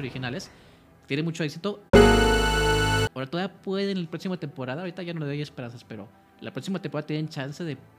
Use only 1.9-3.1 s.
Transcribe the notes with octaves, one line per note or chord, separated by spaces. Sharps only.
G#1 F#3 A#3 G#4 A4 F#6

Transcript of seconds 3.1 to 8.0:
Ahora todavía pueden en la próxima temporada, ahorita ya no le doy esperanzas, pero la próxima temporada tienen chance de